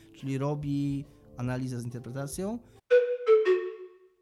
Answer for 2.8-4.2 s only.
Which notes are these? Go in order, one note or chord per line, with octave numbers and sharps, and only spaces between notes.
B4
A4
F#4